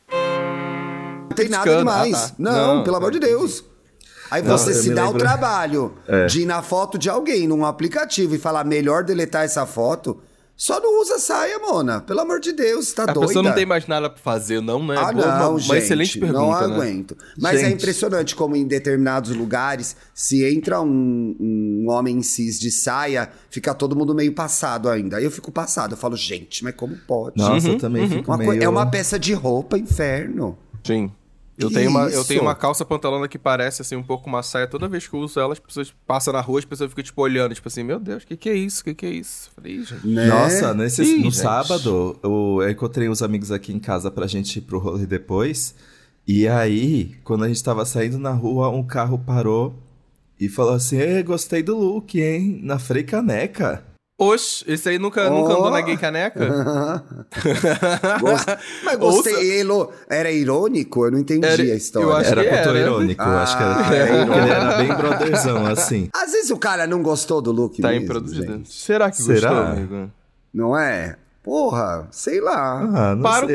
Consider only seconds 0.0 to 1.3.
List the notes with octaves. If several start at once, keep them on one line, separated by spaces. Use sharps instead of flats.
C#3 F3 C5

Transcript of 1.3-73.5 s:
Não tá tem nada criticando. demais. Ah, tá. Não, Não, pelo amor de entendi. Deus. Aí Não, você se dá o lembro- trabalho É. de ir na foto de alguém num aplicativo e falar melhor deletar essa foto. Só não usa saia, Mona. Pelo amor de Deus, tá A doida. pessoa não tem mais nada pra fazer, não, né? Ah, Boa, não, uma, uma gente, excelente pergunta, não né? aguento. Mas é Gente. impressionante como em determinados lugares, se entra um, um homem cis de saia, fica todo mundo meio passado ainda. Aí eu fico passado, eu falo, gente, mas como pode? Nossa, Uhum, eu também fico Uma meio. É uma peça de roupa, inferno. Sim. Eu tenho, uma, eu tenho uma calça pantalona que parece assim um pouco uma saia. Toda vez que eu uso ela, as pessoas passam na rua, as pessoas ficam tipo olhando, tipo assim, meu Deus, o que, que é isso? O que, que é isso? Falei, "Ih, gente. Né? Nossa, nesse, Ih, no gente. sábado, eu, eu encontrei uns amigos aqui em casa pra gente ir pro rolê depois. E aí, quando a gente tava saindo na rua, um carro parou e falou assim: Ei, gostei do look, hein? Na Frei Caneca. Oxe, esse aí nunca, nunca Oh. andou na gay caneca? Gost- Mas gostei. elo- Era irônico? Eu não entendi Era- a eu história. acho era era. irônico, Ah, acho que era. irônico. ele era bem brotherzão, assim. Às vezes o cara não gostou do look Tá mesmo. Será que Será? gostou, amigo? Não é? Porra, sei lá. Ah, não Para sei.